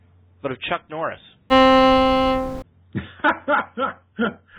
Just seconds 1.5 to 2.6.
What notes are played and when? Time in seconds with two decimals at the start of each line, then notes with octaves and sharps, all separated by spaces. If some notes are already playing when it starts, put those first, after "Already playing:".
Already playing: C4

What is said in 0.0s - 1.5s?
but of Chuck Norris.